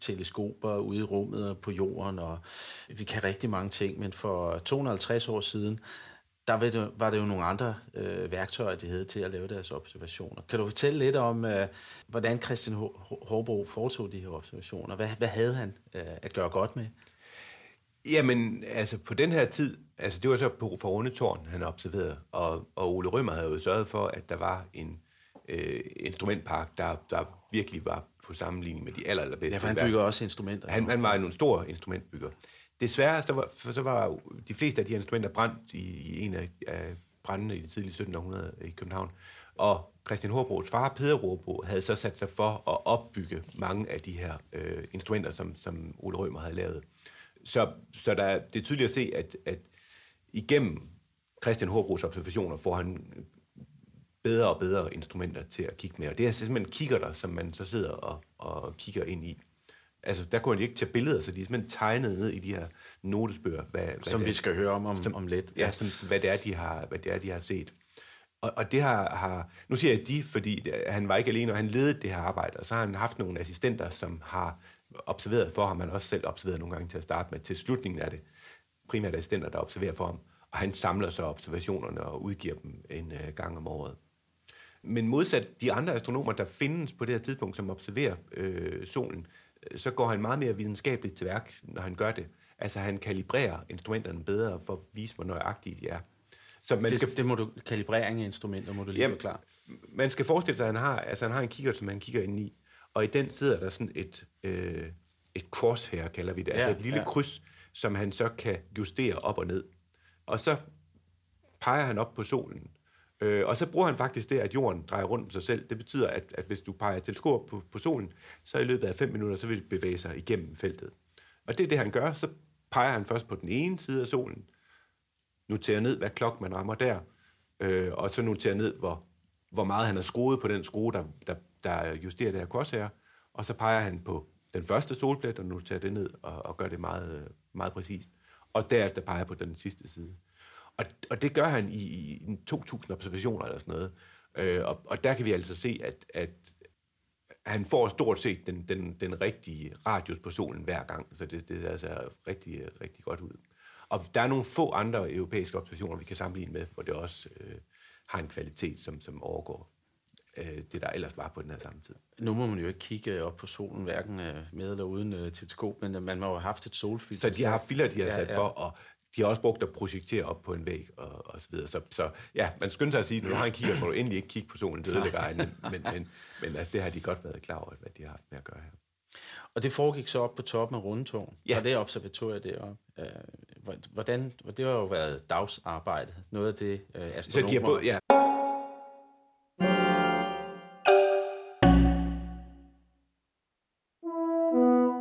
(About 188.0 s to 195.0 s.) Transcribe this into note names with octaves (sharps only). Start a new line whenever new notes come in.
C#4
D2 F3 F#3 F4 G4 C#5 G5 F6
G4 D5 F5 F#5 D#7
B1 F3 C#4 F#5
E4
B3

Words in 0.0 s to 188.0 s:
teleskoper ude i rummet og på jorden, og vi kan rigtig mange ting. Men for 250 år siden, der var det, var det jo nogle andre øh, værktøjer, de havde til at lave deres observationer. Kan du fortælle lidt om, øh, hvordan Christian Hårbo foretog de her observationer? Hvad, hvad havde han øh, at gøre godt med? Jamen, altså på den her tid, altså det var så på for Rundetårn, han observerede, og, og Ole Rømer havde jo sørget for, at der var en øh, instrumentpark, der, der virkelig var på sammenligning med de aller, allerbedste. Ja, for han bygger også instrumenter. Han, han var en stor instrumentbygger. Desværre så var, for så var de fleste af de her instrumenter brændt i, i en af, af brændende i det tidlige 1700 i København. Og Christian Horbros far, Peder Hobro, havde så sat sig for at opbygge mange af de her øh, instrumenter, som, som Ole Rømer havde lavet. Så, så der, det er tydeligt at se, at, at igennem Christian Hobros observationer får han bedre og bedre instrumenter til at kigge med. Og det er simpelthen kigger der, som man så sidder og, og kigger ind i. Altså, der kunne han ikke tage billeder, så de er simpelthen tegnet ned i de her notesbøger. Hvad, hvad som vi skal høre om om, som, om lidt. Ja, som, hvad, det er, de har, hvad det er, de har set. Og, og det har, har... Nu siger jeg de, fordi det, han var ikke alene, og han ledede det her arbejde. Og så har han haft nogle assistenter, som har observeret for ham. Han har også selv observeret nogle gange til at starte med. Til slutningen er det primært assistenter, der observerer for ham. Og han samler så observationerne og udgiver dem en uh, gang om året. Men modsat de andre astronomer, der findes på det her tidspunkt, som observerer øh, solen, øh, så går han meget mere videnskabeligt til værk, når han gør det. Altså han kalibrerer instrumenterne bedre for at vise, hvor nøjagtige de er. Så man det, skal, det må du, kalibrering af instrumenter må du lige jamen, forklare. Man skal forestille sig, at han har, altså han har en kigger, som han kigger ind i, og i den sidder der sådan et, øh, et crosshair, kalder vi det, altså ja, altså et lille ja. kryds, som han så kan justere op og ned. Og så peger han op på solen, Øh, og så bruger han faktisk det, at jorden drejer rundt om sig selv. Det betyder, at, at hvis du peger teleskop på, på solen, så i løbet af 5 minutter, så vil det bevæge sig igennem feltet. Og det er det, han gør. Så peger han først på den ene side af solen, noterer ned, hvad klok man rammer der, øh, og så noterer ned, hvor, hvor meget han har skruet på den skrue, der, der, der justerer det her crosshair, og så peger han på den første solplet og noterer det ned og, og gør det meget, meget præcist. Og derefter peger på den sidste side. Og, og det gør han i, i 2.000 observationer eller sådan noget. Øh, og, og der kan vi altså se, at, at han får stort set den, den, den rigtige radius på solen hver gang, så det, det ser altså rigtig, rigtig godt ud. Og der er nogle få andre europæiske observationer, vi kan sammenligne med, hvor det også øh, har en kvalitet, som, som overgår øh, det, der ellers var på den her samme tid. Nu må man jo ikke kigge op på solen, hverken øh, med eller uden øh, teleskop, men øh, man må jo have haft et solfilter. Så de har haft filter, de har sat ja, ja. for, og de har også brugt at projektere op på en væg og, og så videre. Så, så ja, man skynder sig at sige, når du har en kigger, må du endelig ikke kigge på solen, det ødelægger egen. Men, men, men altså, det har de godt været klar over, hvad de har haft med at gøre her. Og det foregik så op på toppen af Rundetårn, ja. og det observatoriet deroppe. Øh, hvordan, det har jo været dagsarbejde, noget af det øh, astronomer så de både, ja.